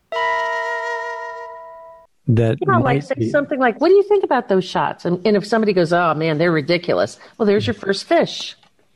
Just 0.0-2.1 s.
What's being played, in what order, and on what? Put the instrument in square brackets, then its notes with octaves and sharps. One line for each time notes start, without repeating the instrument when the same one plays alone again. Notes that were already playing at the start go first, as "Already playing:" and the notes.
[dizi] A#4 [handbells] E5 B5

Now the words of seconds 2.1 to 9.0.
that yeah, like say be, something like, "What do you think about those shots?" And, and if somebody goes, "Oh man, they're ridiculous," well, there's your first fish.